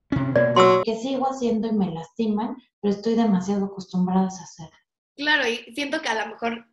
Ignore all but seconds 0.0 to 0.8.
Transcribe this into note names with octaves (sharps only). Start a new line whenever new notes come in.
C3 C#4
B2 A#3 D5
F#3 C6 E6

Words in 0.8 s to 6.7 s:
que sigo haciendo y me lastiman, pero estoy demasiado acostumbrada a hacer. Claro, y siento que a lo mejor